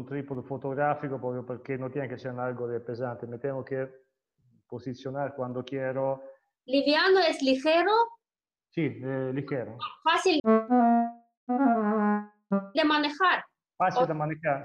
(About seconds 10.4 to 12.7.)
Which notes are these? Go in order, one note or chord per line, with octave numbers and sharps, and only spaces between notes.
A3
B3
A#3
B3
C#4
A#3
A3
G#3
A3
G#3
G3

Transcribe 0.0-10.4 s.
trípode fotográfico porque no tiene que ser algo de pesante. Me tengo que posicionar cuando quiero. ¿Liviano es ligero? Sí, eh, ligero. ¿Fácil